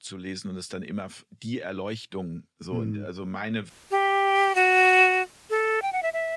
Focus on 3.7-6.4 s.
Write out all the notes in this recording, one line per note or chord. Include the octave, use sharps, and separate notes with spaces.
G4
F#4
A4
G5
F#5
E5
E5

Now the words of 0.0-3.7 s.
zu lesen und es dann immer die Erleuchtung so. Mhm. Also meine